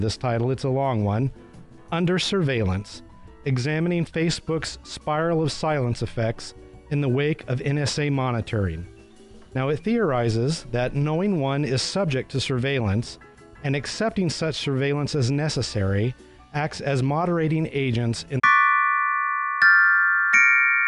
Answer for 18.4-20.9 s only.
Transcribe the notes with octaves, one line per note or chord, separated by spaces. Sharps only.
C#6 D6 F#6 A6 B6 D7
F6 G6 A6
F6 A#6 C#7 D7